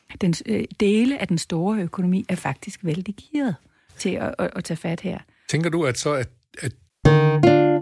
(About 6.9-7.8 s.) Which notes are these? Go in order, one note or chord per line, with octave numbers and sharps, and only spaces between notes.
D3 D#3
D4 F4